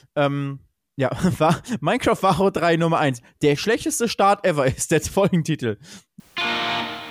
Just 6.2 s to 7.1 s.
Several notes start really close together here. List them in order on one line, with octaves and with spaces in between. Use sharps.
F4 D4 A#3 D#4